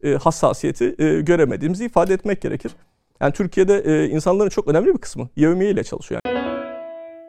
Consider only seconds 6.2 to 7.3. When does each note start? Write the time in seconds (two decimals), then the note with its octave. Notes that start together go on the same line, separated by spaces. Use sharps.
6.25 B3
6.35 C#4
6.46 E4